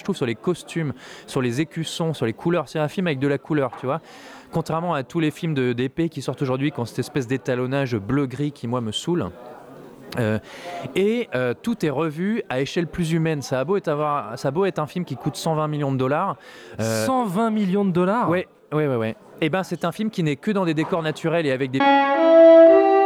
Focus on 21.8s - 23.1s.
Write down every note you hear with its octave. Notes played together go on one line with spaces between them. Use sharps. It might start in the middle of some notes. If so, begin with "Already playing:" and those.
Already playing: C#4
E4
G4